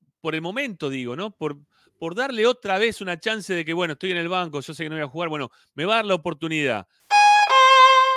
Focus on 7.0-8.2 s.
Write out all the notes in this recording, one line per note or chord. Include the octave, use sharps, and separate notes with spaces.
G#5
C5